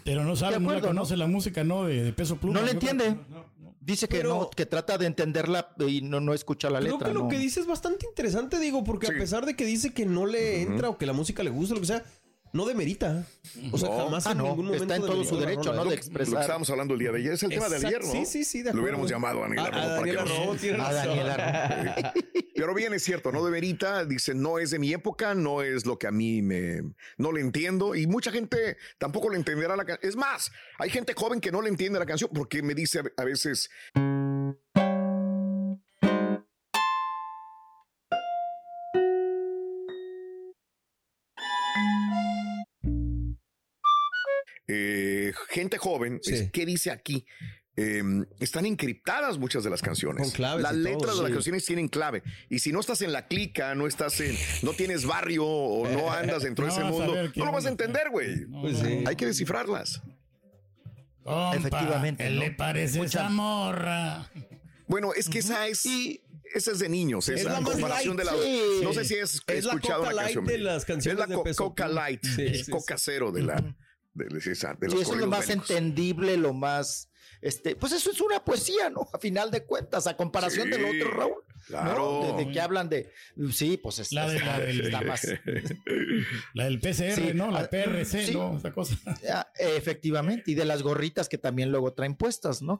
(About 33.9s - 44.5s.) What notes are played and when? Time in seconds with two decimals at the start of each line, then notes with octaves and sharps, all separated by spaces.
33.96 C#3
34.76 G3 C#5 F5 G5
36.03 G3 G#3 D#4 F#4 C5
36.74 A5 C6
38.12 F5
38.94 F#4
39.89 A#6
41.40 G#5 B5 A6
41.75 G#3
42.10 F5
42.84 A#1 F3 D4
43.84 D6
44.12 F#6
44.25 C#5